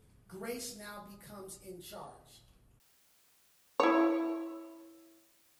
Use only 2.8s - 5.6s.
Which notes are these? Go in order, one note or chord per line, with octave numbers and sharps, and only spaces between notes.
E4 C#5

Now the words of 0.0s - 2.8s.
grace now becomes in charge.